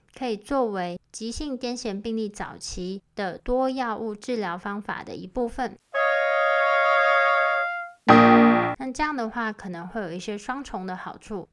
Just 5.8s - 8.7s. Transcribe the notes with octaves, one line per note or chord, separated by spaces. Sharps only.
C#5 D#5 F5
A#1 A#3 G5 D#6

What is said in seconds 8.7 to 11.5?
那这样的话，可能会有一些双重的好处。